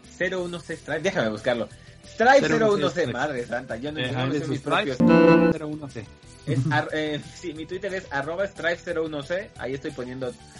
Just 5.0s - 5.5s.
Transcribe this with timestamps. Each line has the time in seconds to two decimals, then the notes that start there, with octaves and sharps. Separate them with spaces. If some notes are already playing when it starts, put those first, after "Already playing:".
Already playing: F3 A#3 D4
5.08 E3
5.27 E3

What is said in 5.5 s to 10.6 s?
01C. Es, eh, sí, mi Twitter es arroba Strife 01C, ahí estoy poniendo